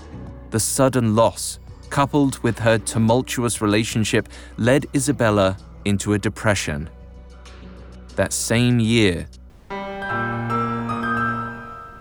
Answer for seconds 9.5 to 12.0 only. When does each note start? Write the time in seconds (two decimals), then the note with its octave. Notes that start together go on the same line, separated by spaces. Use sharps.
9.70 G3
10.02 G6
10.09 A#2 E6
10.50 A#3 E6
10.89 A#2 D#6
11.03 G6
11.17 E6